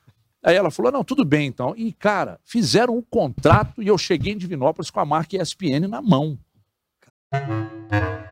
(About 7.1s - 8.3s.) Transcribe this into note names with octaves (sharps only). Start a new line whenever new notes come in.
C#3
A2
G#2
F#2